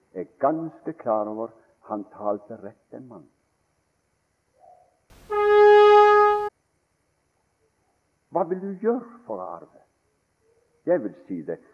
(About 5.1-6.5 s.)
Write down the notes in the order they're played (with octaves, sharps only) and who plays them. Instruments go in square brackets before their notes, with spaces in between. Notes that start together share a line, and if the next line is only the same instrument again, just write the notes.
[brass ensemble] G#4